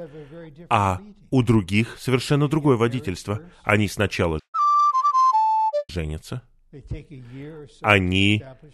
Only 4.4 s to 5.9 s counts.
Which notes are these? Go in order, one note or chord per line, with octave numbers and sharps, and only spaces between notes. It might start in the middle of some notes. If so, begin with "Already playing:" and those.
E6
D6
C6
D6
C6
A5
D5